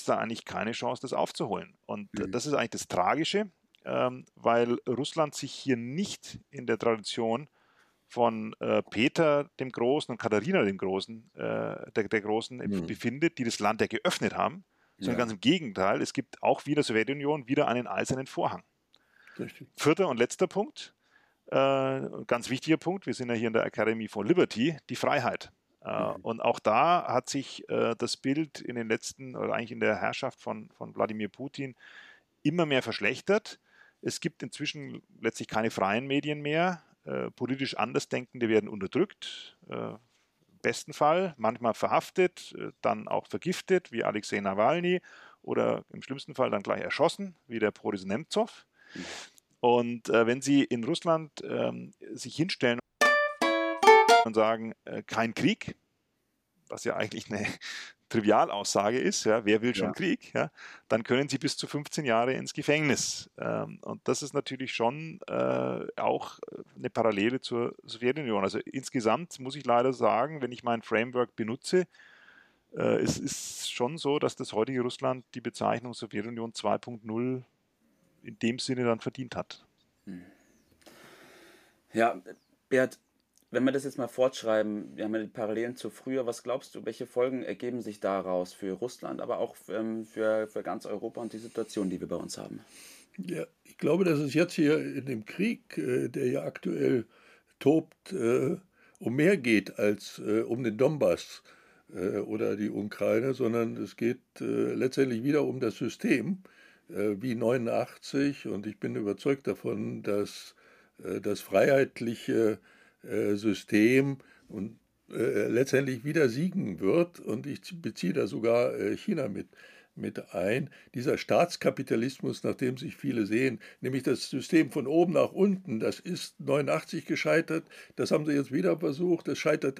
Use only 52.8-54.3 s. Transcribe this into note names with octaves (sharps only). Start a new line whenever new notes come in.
D5 D6
E4 C#5
G4 A4
A#4 F5